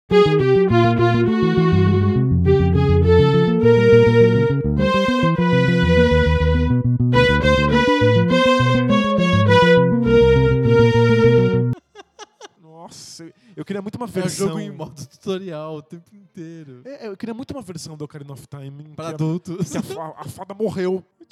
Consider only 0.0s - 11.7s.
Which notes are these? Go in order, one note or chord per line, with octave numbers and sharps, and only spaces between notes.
F#3 G#4
D#3
C3 G4
F#3
A#2 F4
A#3
A#2 F4
A#3
A3 F#4
E3
E3
G2
G#3
G#3
C3
F2
C#3 G4
F2
C#3 G#4
F2
F3 A4
C#3
F3
A#3
A#2 A#4
G3
A#2
A#2
F#3
C#3
C#3
D2
G3 C5
G3
B3
E3
F3 B4
C3
F3
E2
A#3
D#2
D#2
D#2
B3
B2
B2
B2
D2 B4
D2
D2 C5
D2
A#3 B4
D4
A2
F3
B3 C5
B3
B2
B3
G#3 C#5
G#3
F3 C#5
G#2
F3 B4
F3
C3
A#3
C2 A#4
C2
C3
C3
A#2 A#4
A#2
A#2
A3
B2
F#3
B2